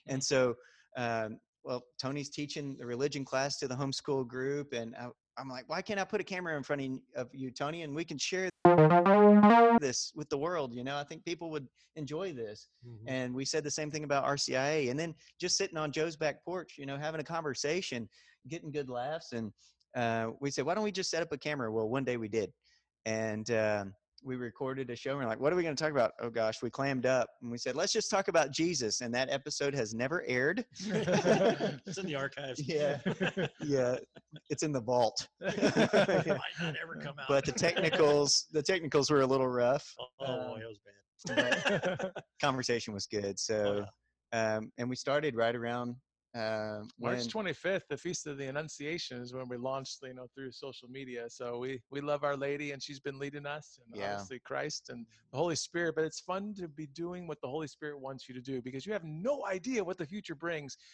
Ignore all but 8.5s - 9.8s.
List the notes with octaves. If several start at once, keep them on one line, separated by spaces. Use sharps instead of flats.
F3
D#3
F3
G3
G#3
G#3
A#3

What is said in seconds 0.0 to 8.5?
and so um, well tony's teaching the religion class to the homeschool group and I, i'm like why can't i put a camera in front of you tony and we can share